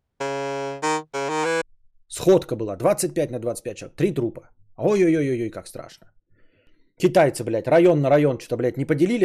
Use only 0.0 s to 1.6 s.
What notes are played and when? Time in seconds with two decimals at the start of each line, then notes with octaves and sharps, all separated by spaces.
0.20 C#3
0.82 D#3
1.14 C#3
1.29 D#3
1.45 E3